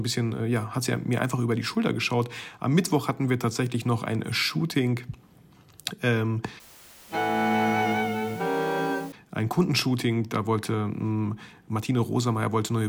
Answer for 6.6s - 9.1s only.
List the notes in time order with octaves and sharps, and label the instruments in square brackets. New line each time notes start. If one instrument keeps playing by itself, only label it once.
[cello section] A2 [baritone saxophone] E3 [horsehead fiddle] A4 F#5
[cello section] E3 C#4 [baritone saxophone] G3 [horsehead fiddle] A#4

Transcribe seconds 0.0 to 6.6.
bisschen, äh, ja, hat sie mir einfach über die Schulter geschaut. Am Mittwoch hatten wir tatsächlich noch ein Shooting ähm,